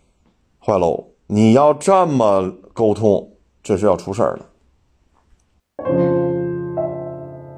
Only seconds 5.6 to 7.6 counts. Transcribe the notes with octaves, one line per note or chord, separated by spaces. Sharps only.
C#5
F2 C#3 F3 C5
E5